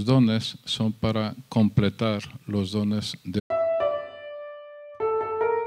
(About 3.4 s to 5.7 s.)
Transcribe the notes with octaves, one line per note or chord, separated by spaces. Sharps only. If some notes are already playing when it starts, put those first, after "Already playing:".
E5
D5
A4
A4
A#4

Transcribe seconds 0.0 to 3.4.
dones son para completar los dones de